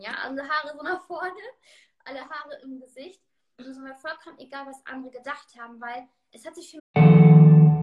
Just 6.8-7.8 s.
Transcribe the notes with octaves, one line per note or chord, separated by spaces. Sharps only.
D#2 D#3 F3 A4 D5 F#5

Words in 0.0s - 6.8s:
Ja, alle Haare so nach vorne, alle Haare im Gesicht. Und es war mir vollkommen egal, was andere gedacht haben, weil es hat sich für